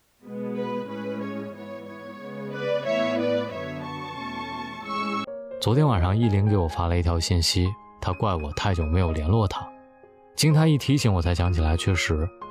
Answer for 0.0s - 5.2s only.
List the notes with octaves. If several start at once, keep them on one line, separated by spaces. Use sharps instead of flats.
B2 G#3 B3
B4
A2 G#3 C#4 B4
C#5
G#2 E3 B3 C#5
C#5
C#3 G#3 B3
B4 D5
A2 E3 B3 C#5 E5
B4 D5
F#2 D3 F#3 B3 C#5 E5
A5 C#6
E2 B2 A3 C#4
A2 G#3 C#4 C#6 E6